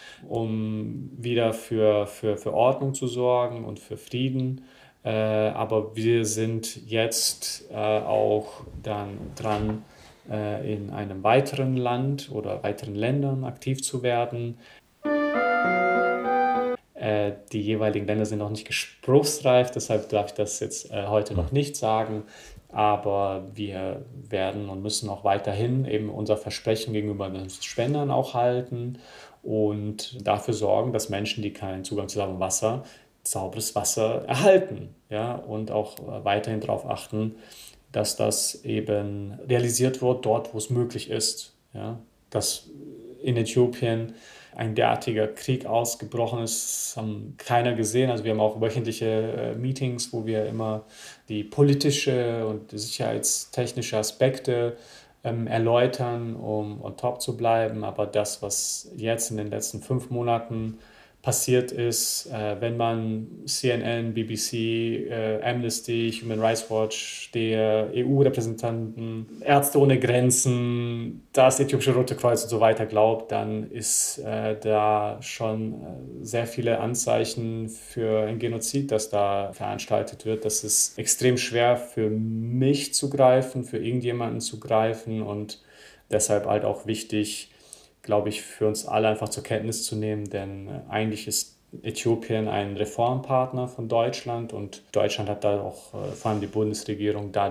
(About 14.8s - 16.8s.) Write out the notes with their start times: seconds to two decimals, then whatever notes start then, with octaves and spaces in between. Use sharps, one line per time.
15.05 D4 D5
15.34 B3 F5
15.64 F#3
15.95 B3
16.24 B3 G5
16.55 B3